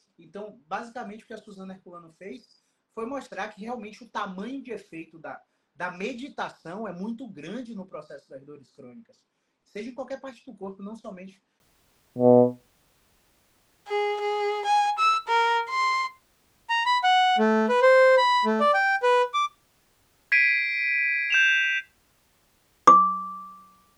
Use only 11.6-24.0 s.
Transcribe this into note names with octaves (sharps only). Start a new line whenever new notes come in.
B2
G#4
G#4
G#5
E6
A#4
C6
A#5
B5
F#5
A3
B4
C5
B5
A3
D5
G5
B4
D6
G#6 B6 C7 D7 D#7
G6 E7 F7
D6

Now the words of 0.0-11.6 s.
Então, basicamente, o que a Suzana Herculano fez foi mostrar que realmente o tamanho de efeito da, da meditação é muito grande no processo das dores crônicas. Seja em qualquer parte do corpo, não somente